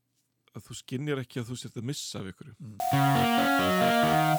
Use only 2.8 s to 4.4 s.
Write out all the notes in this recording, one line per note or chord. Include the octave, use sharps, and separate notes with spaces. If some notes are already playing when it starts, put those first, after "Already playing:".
Already playing: F5 F#5
C#3 F#5
A#3
F5
C#4
F#3 D#5
D#5
A#3 F5
F5
D#3
F#5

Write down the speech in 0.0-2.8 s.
að þú skinnjar ekki að þú sért að missa af ykkur mm.